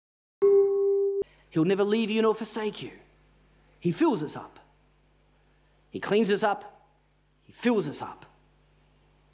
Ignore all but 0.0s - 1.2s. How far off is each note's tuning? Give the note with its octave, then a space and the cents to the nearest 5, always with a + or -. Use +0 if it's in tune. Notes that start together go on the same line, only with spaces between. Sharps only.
G4 +25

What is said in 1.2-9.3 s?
He'll never leave you nor forsake you. He fills us up. He cleans us up. He fills us up.